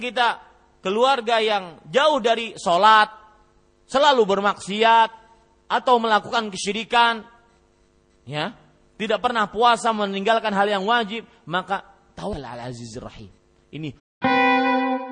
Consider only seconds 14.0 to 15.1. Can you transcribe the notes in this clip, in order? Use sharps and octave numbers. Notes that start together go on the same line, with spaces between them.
C4 B4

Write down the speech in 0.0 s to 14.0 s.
kita keluarga yang jauh dari sholat, selalu bermaksiat atau melakukan kesyirikan, ya, tidak pernah puasa meninggalkan hal yang wajib, maka tawal al aziz rahim. Ini